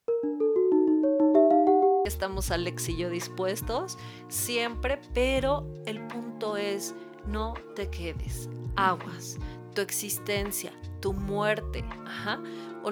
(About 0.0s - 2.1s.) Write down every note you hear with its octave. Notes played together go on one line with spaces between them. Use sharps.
A#4
D4
A4
F#4
D#4
D#4
C#5
D#4
G4 E5
D#4 F5
G4 F#5
G4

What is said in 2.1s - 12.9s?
estamos Alex y yo dispuestos siempre, pero el punto es no te quedes, aguas, tu existencia, tu muerte, o